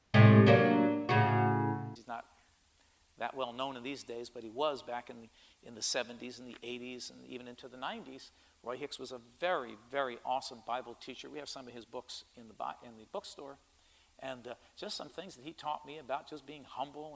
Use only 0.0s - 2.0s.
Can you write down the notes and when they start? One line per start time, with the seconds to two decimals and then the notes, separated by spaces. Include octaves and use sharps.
0.14 A2 C3 G#3
0.46 F#3 A#3 D4
1.09 A2 C#3 F#4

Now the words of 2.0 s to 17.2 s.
He's not that well known in these days, but he was back in the, in the 70s and the 80s and even into the 90s. Roy Hicks was a very, very awesome Bible teacher. We have some of his books in the, in the bookstore. And uh, just some things that he taught me about just being humble.